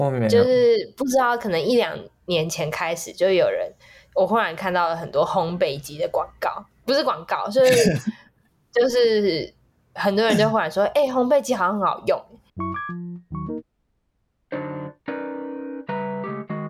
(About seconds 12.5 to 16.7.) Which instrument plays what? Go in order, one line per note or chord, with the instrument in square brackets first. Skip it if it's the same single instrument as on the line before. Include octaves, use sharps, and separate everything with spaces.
[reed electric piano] F#2 F#3 E4 C#6
D6 G#6
F3
D#2 D#3 F#3 C#6
A#3 D#4 A#4
[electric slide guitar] F#2 D3 F#3 D4 D#4 C5
C#4 D#4 A#4 B4 D5
C#3 G3 B4 E5 A#5
C#3 G#3 A3 G4
D#3 G#3 F#4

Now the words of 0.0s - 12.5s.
就是不知道可能一两。年前开始就有人，我忽然看到了很多烘焙机的广告，不是广告，就是就是很多人就忽然说，哎、欸，烘焙机好像很好用，